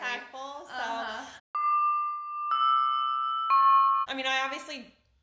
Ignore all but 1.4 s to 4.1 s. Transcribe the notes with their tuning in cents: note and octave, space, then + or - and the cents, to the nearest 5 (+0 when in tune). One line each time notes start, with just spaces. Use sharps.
D6 +25
E6 +5
C#6 -30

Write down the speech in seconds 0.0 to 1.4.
tactful. So Uh-huh.